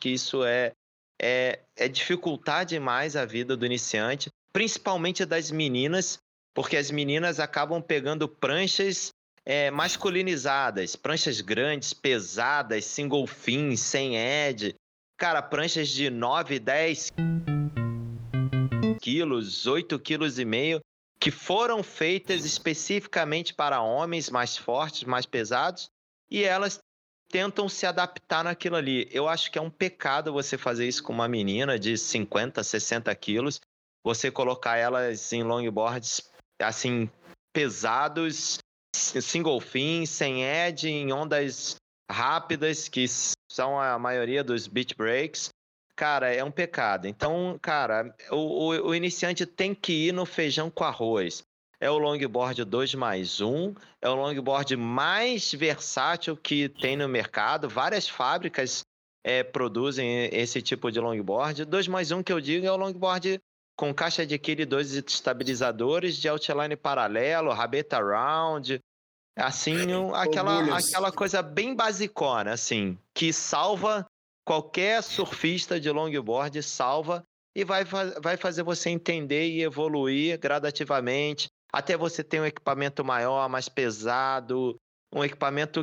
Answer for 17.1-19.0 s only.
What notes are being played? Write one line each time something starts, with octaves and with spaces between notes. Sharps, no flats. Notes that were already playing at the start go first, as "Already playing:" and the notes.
E3
D3
A#2
C3
C3
A#2
A3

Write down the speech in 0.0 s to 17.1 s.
que isso é, é, é dificultar demais a vida do iniciante, principalmente das meninas, porque as meninas acabam pegando pranchas é, masculinizadas, pranchas grandes, pesadas, single fin, sem edge, cara, pranchas de 9, 10